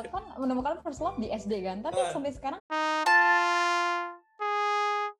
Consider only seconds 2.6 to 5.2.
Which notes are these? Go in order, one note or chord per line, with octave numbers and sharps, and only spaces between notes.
D#4
F4 A5
G#4